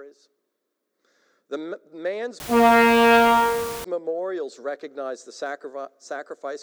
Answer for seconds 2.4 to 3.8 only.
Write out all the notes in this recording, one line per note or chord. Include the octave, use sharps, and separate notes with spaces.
A#3